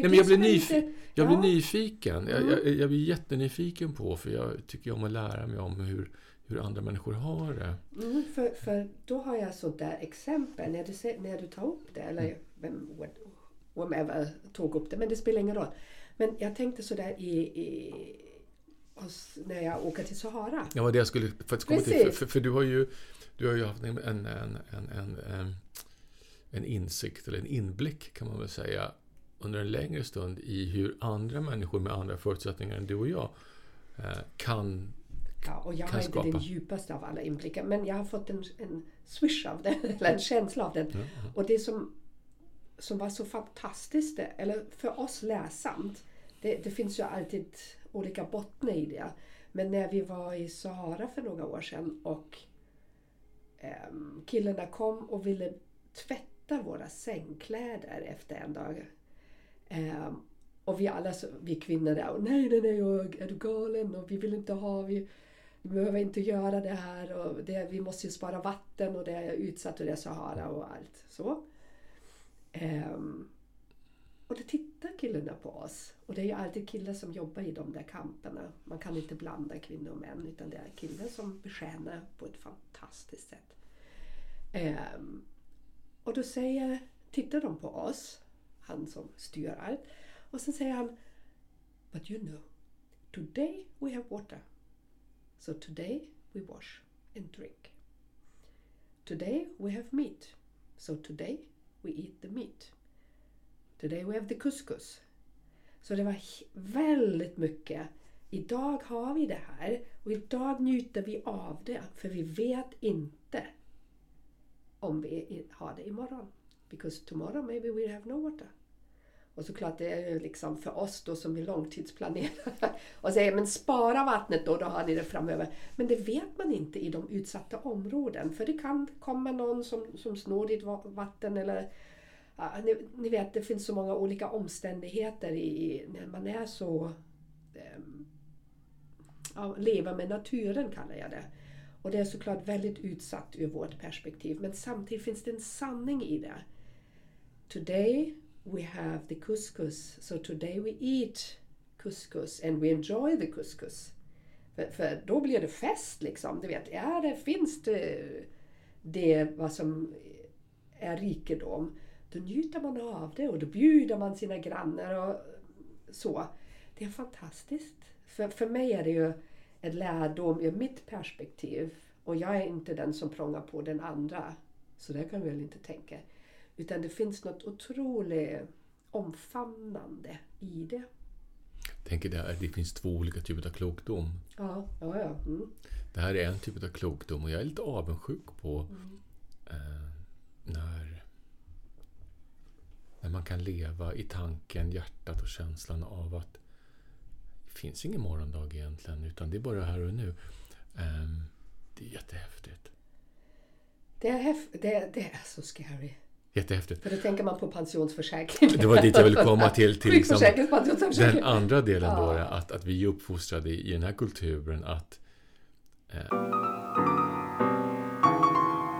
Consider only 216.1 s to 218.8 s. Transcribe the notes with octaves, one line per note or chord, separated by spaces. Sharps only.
A#2 G3 B3 D6
D#6
E6
F#2 D3 F#3 B3 D#6
D6
D#6
B2 G3 C4
D#2 C#3 E3 C#6
C#6
C6